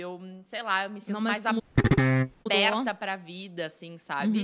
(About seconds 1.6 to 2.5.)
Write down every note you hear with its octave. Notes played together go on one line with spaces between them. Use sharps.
A2
G2
B2
C3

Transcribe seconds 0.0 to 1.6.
Eu, sei lá, eu me sinto Não, mais mudou.